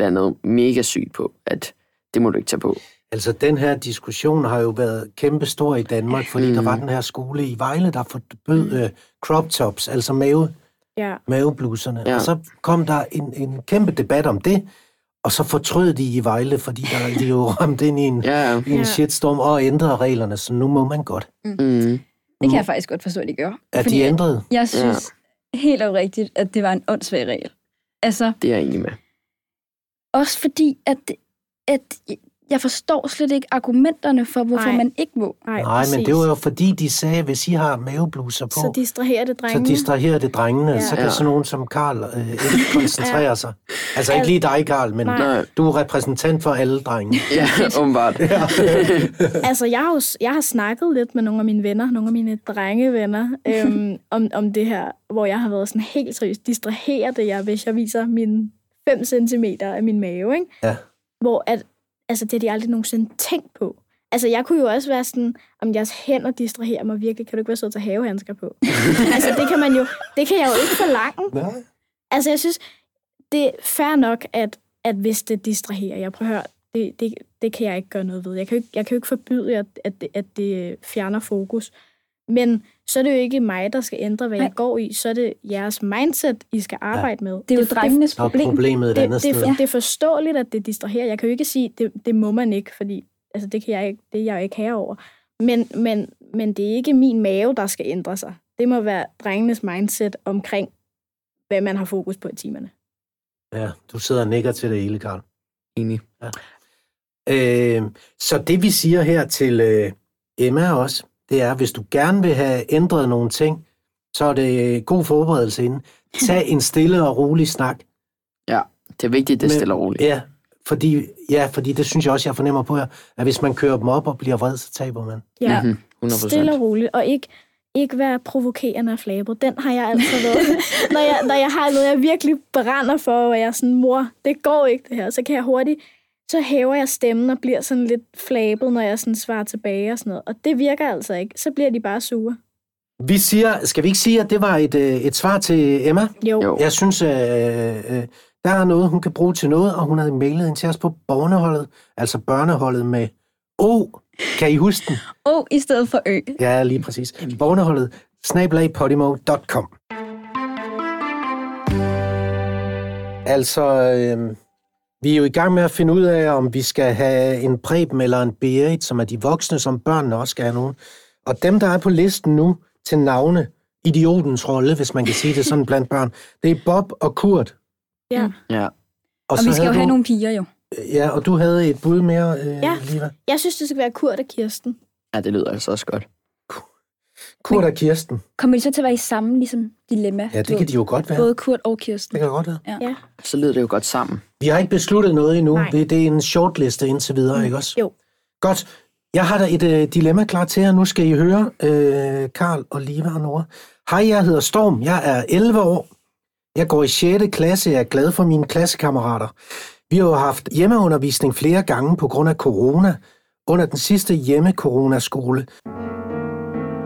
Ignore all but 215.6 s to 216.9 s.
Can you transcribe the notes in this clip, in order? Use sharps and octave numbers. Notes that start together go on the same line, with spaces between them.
F#2 A3
A#3
A3
D#3 A#3
D#3 A3 C4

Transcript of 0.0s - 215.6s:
et eller andet mega sygt på, at det må du ikke tage på. Altså, den her diskussion har jo været kæmpe stor i Danmark, fordi mm. der Mm. var den her skole i Vejle, der forbød mm. uh, crop tops, altså mave, Ja. mavebluserne. Ja. Og så kom der en, en kæmpe debat om det, og så fortrød de i Vejle, fordi der de jo ramt ind i en, Ja, i en Ja. shitstorm og ændrede reglerne, så nu må man godt. mm, Det kan jeg faktisk godt forstå, at de gør. Er Fordi de ændret? Jeg synes ja. helt oprigtigt, at det var en åndssvag regel. Altså, det er jeg enig med. også fordi, at, at jeg forstår slet ikke argumenterne for, hvorfor Nej. man ikke må. Ej, Nej, men det var jo fordi, de sagde, at hvis I har mavebluser på, Så distraherer det så drengene. distraherer det drengene, ja. Så kan Ja. sådan nogen som Karl øh, ikke koncentrere Ja. sig. Altså ikke lige dig, Karl, men Nej. Du er repræsentant for alle drenge. Ja, åbenbart. Altså, jeg har, jo, jeg har snakket lidt med nogle af mine venner, nogle af mine drengevenner, øhm, om, om det her, hvor jeg har været sådan helt seriøst. Distraherer det jeg, hvis jeg viser mine 5 cm af min mave, ikke? Ja. Hvor at, altså, det har de aldrig nogensinde tænkt på. Altså, jeg kunne jo også være sådan, om jeres hænder distraherer mig virkelig, kan du ikke være sød til at havehandsker på? altså, det kan man jo, det kan jeg jo ikke forlange. Nej. Altså, jeg synes, det er fair nok, at, at hvis det distraherer, jeg prøver at høre, det, det, det kan jeg ikke gøre noget ved. Jeg kan jo ikke, jeg kan jo ikke forbyde, at, at, det, at det fjerner fokus. Men så er det jo ikke mig, der skal ændre, hvad Nej. jeg går i. Så er det jeres mindset, I skal arbejde med. Det er jo drengenes problem. problemet et det, andet det, sted. det, det er forståeligt, at det distraherer. Jeg kan jo ikke sige, det, det må man ikke, fordi altså, det, kan jeg ikke, det er jeg jo ikke herover. Men, men, men det er ikke min mave, der skal ændre sig. Det må være drengenes mindset omkring, hvad man har fokus på i timerne. Ja, du sidder og nikker til det hele, Karl. Enig. Øh, så det vi siger her til øh, Emma også, det er, hvis du gerne vil have ændret nogle ting, så er det god forberedelse inden. Tag en stille og rolig snak. Ja, det er vigtigt, det er stille og roligt. Ja, fordi, ja, fordi det synes jeg også, jeg fornemmer på jer, at hvis man kører dem op og bliver vred, så taber man. Ja, Mhm, 100%. stille og roligt, og ikke, ikke være provokerende og flabet. Den har jeg altid været. når, jeg, når jeg har noget, jeg virkelig brænder for, og jeg er sådan, mor, det går ikke det her, så kan jeg hurtigt, så hæver jeg stemmen og bliver sådan lidt flabet, når jeg sådan svarer tilbage og sådan noget. Og det virker altså ikke. Så bliver de bare sure. Vi siger, skal vi ikke sige, at det var et, øh, et svar til Emma? Jo. Jeg synes, øh, øh, der er noget, hun kan bruge til noget, og hun havde mailet ind til os på børneholdet, altså børneholdet med O. Kan I huske den? Og i stedet for ø. Ja, lige præcis. Børneholdet, snablagpodimo.com. Altså, øh, vi er jo i gang med at finde ud af, om vi skal have en Preben eller en Berit, som er de voksne, som børnene også skal have nogen. Og dem, der er på listen nu til navne idiotens rolle, hvis man kan sige det sådan blandt børn. Det er Bob og Kurt. Ja. Ja. Og, Og så vi skal jo havde have du, nogle piger jo. Ja, og du havde et bud mere, øh, Ja. Liva. Jeg synes, det skal være Kurt og Kirsten. ja, det lyder altså også godt. Kurt og Kirsten. Kommer de så til at være i samme ligesom, dilemma? Ja, det kan de jo godt være. Både Kurt og Kirsten. Det kan godt være. Ja. Så lyder det jo godt sammen. Vi har ikke besluttet noget endnu. Nej. Det, det er en shortliste indtil videre, mm. ikke også? Jo. Godt. Jeg har da et øh, dilemma klar til jer. Nu skal I høre, øh, Karl og Liva og Nora. Hej, jeg hedder Storm. Jeg er 11 år. Jeg går i 6. klasse. Jeg er glad for mine klassekammerater. Vi har jo haft hjemmeundervisning flere gange på grund af corona. Under den sidste hjemme-coronaskole,